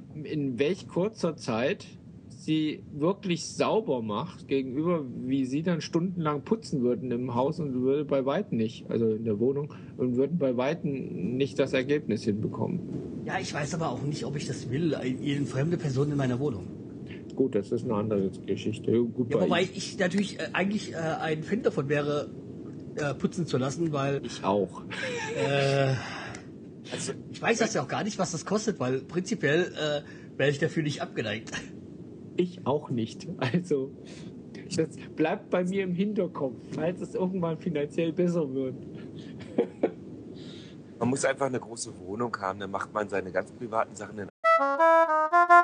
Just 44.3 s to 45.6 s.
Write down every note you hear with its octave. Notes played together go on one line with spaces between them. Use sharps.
E5
C#4
E4
D#4
F4
F4